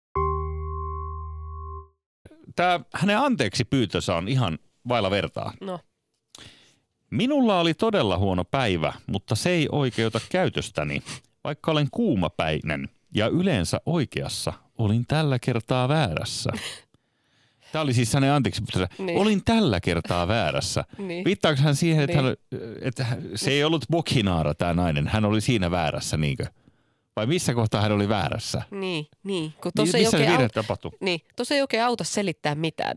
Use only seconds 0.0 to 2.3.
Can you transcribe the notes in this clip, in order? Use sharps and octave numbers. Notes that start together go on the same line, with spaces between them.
D#2 G4 C6 C#6